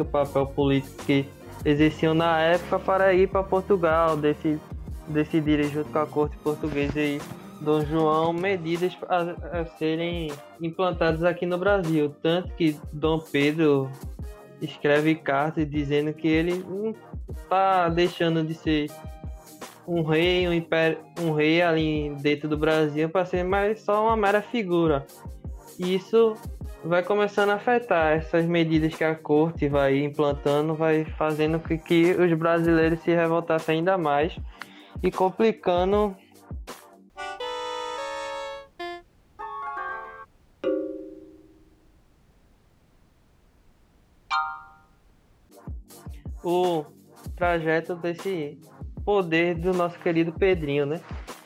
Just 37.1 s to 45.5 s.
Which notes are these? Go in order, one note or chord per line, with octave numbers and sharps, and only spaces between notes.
D4 F#4 G4
D#4 A4 B4
C#5
F4
G#4 A5 C#6
F5 G#5
F#4 C5 D5 G5
A3 F#4
C5
D#4 E4 F#4 G4 C5 C#5
G5 A#5 C6 D6 D#6 F6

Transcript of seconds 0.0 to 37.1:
o papel político que exerciam na época para ir para Portugal, desse, decidirem junto com a corte portuguesa e Dom João medidas a, a, serem implantadas aqui no Brasil. Tanto que Dom Pedro escreve cartas dizendo que ele não está deixando de ser um rei, um, império, um rei ali dentro do Brasil para ser mais só uma mera figura. Isso vai começando a afetar essas medidas que a corte vai implantando, vai fazendo com que os brasileiros se revoltassem ainda mais e complicando